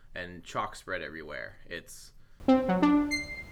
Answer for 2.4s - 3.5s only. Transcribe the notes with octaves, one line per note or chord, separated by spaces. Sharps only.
C4
F#3
D4
C7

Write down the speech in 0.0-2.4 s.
and chalk spread everywhere. It's